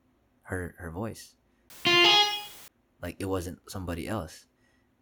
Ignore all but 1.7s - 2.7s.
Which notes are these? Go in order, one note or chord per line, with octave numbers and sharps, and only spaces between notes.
F4
G#4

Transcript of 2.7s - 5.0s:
Like it wasn't somebody else.